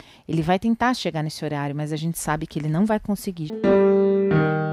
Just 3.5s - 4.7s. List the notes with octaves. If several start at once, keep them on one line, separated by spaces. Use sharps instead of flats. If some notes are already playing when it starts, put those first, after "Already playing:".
Already playing: A3
G3
D#3